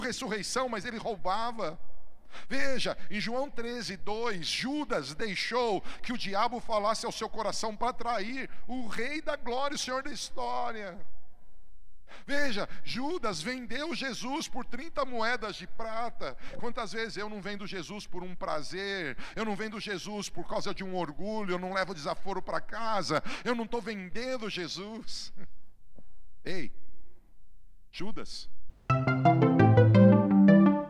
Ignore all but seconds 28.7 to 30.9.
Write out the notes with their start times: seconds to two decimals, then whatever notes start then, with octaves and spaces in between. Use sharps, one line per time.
28.90 C3 E5
29.07 C3 F5
29.25 E3 F5
29.42 C4 A4
29.59 A2 G4
29.77 A2 B4
29.95 G3 C5
30.12 D4
30.31 G3
30.48 E3 D5
30.66 D4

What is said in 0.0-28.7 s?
ressurreição, mas ele roubava. Veja, em João 13, 2, Judas deixou que o diabo falasse ao seu coração para trair o Rei da glória, o Senhor da história. Veja, Judas vendeu Jesus por 30 moedas de prata. Quantas vezes eu não vendo Jesus por um prazer, eu não vendo Jesus por causa de um orgulho, eu não levo desaforo para casa, eu não estou vendendo Jesus. Ei, Judas